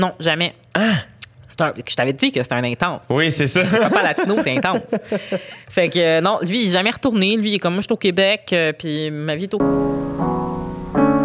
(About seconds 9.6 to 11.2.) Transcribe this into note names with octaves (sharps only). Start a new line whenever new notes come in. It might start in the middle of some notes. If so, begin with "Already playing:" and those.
Already playing: E2 C#3 G#3 C#4
F#2 E3 B3 F#4
D3 A3 C#4